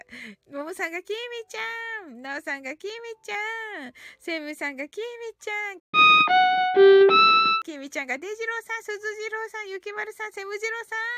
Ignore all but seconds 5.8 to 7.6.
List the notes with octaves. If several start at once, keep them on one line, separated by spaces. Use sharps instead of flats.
D#6
F#5
G4
E6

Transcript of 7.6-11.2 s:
キミちゃんがデジローさん、鈴次郎さん、ゆきまるさん、セムジローさ